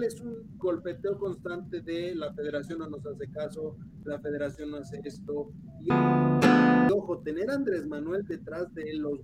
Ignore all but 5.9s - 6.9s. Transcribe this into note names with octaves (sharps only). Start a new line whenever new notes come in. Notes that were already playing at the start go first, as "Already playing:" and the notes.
Already playing: D2 D3 F3 G#3 B3
D2 D3 F3 G#3 B3